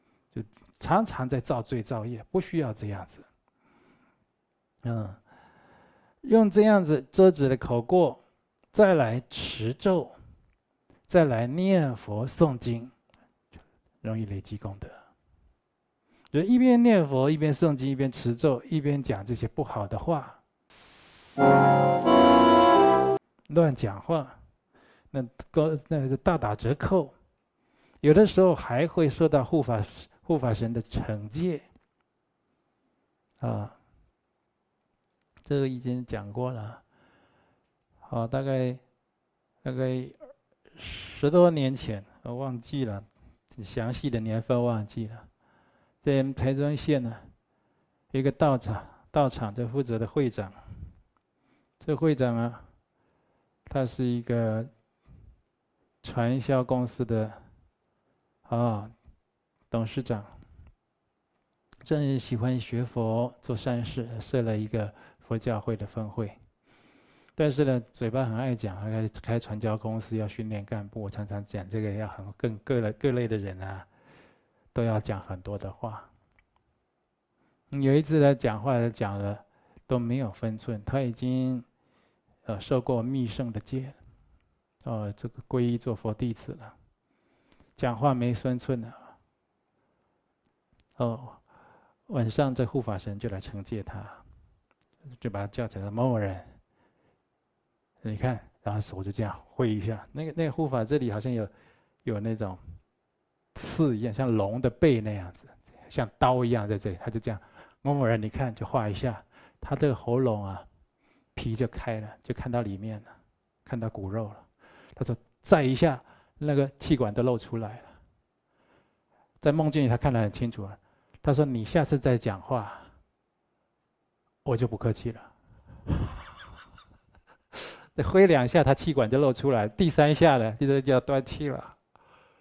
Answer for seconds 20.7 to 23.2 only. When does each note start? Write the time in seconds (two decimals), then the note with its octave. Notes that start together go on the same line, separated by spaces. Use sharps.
21.38 G#2 C#3 F#3 C4 F5
22.05 F#2 B3 C#4 E4 F4 C#5
22.74 C2 G4